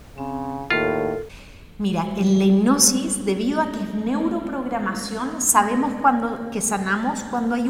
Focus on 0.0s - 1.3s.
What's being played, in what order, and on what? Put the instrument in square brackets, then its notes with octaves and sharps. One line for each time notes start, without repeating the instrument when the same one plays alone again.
[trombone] C#3 [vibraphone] C4
[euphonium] D#2 [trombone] A2 [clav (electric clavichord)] F4 [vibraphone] A4 A#4